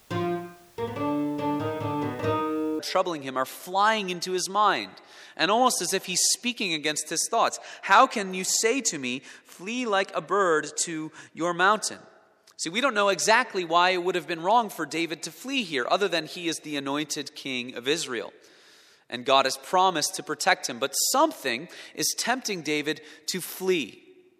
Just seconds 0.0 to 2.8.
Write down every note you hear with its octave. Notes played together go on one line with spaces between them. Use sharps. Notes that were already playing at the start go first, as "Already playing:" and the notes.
F3 F4
A#3
B3
D3 D4
D3 D4
D#3 D#4
D3 D4
B2 B3
D4
D#3 D#4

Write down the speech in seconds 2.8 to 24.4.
troubling him, are flying into his mind. And almost as if he's speaking against his thoughts. How can you say to me, Flee like a bird to your mountain? See, we don't know exactly why it would have been wrong for David to flee here, other than he is the anointed king of Israel and God has promised to protect him. But something is tempting David to flee,